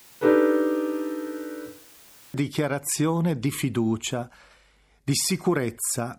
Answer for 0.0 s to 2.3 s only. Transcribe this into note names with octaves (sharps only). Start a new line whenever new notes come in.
D4 D#4 G4 A4 B4